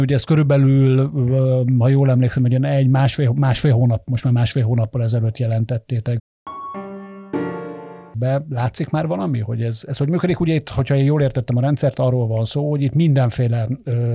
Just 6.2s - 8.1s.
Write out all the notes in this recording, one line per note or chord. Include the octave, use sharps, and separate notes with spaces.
C#6
G3
D3 F3 C#4 D4 F#4 A#4